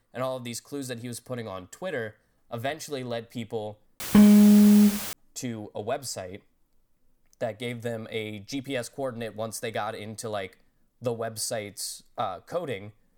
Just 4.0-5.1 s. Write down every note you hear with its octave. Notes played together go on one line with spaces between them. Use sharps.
G#3